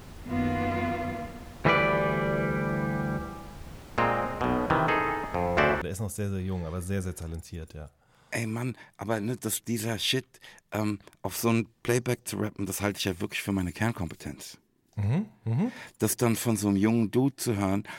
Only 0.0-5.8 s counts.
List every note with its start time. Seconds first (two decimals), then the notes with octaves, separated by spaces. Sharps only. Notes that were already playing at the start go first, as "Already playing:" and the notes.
0.25 F#2 D#3 A#3 B3 F4
1.65 D2 E3 G3 F4 B4 D5
3.98 A#2 G#3 C4 D#5 A#5
4.41 B1 B2
4.70 C3 D#3 E3
4.88 D#4 G#4 A4
5.34 F2
5.57 D2 C#3 F#4 C5 D5 E5